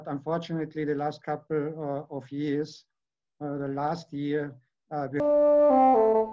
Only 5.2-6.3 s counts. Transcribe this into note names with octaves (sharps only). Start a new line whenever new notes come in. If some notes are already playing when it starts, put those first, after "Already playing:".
Already playing: D4
C4
A3
A3